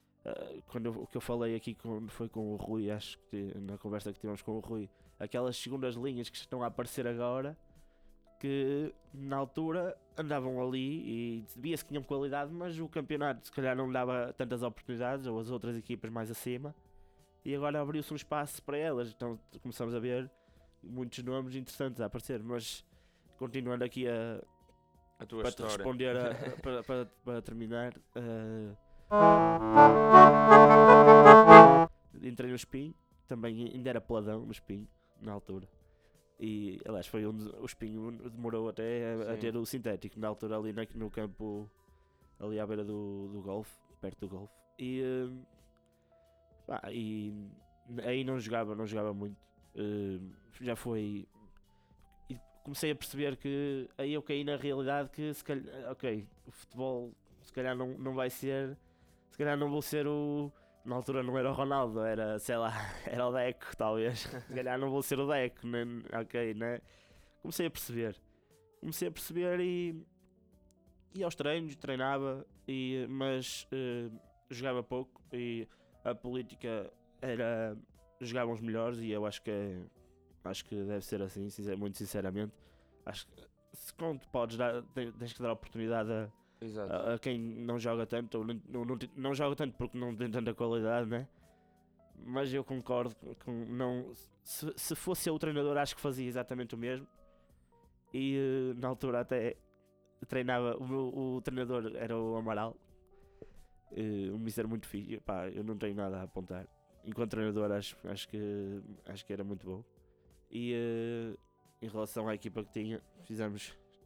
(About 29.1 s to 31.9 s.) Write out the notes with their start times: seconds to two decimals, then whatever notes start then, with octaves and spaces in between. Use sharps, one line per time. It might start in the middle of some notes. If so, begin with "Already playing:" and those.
Already playing: G#3
29.19 E3
29.37 A2
29.57 A2
29.75 D3 D4
29.94 A3
30.13 D3 F#4
30.32 A3
30.50 D3 G#4
30.68 A3 A4
30.88 D3 B4
31.06 A3 A4
31.25 A3 G#4
31.43 E3
31.50 G#4
31.63 C#3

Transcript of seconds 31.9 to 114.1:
entrei no Espinho, também ainda era peladão no Espinho, na altura. E, aliás, foi onde o Espinho demorou até a, a ter o sintético, na altura ali na- no campo, ali à beira do, do golfe, perto do golfe. E, eh, e aí não jogava, não jogava muito. Eh, já foi. E comecei a perceber que aí eu caí na realidade que se calhar, ok, o futebol se calhar não, não vai ser, se calhar não vou ser o. Na altura não era o Ronaldo, era, sei lá, era o Deco, talvez. Se calhar não vou ser o Deco, nem, ok, né? Comecei a perceber. Comecei a perceber e. ia aos treinos, treinava, e, mas eh, jogava pouco e a política era. jogavam os melhores e eu acho que é, acho que deve ser assim, muito sinceramente. Acho que se quando podes dar, te- tens que dar oportunidade a, Exato. a, a quem não joga tanto ou não, não, não, joga tanto porque não tem tanta qualidade, né? mas eu concordo com não se, se fosse eu o treinador acho que fazia exatamente o mesmo. E eh, na altura até treinava o meu o treinador era o Amaral. Um mister muito fixe pá, eu não tenho nada a apontar. Enquanto treinador acho, acho que acho que era muito bom. E eh, em relação à equipa que tinha fizemos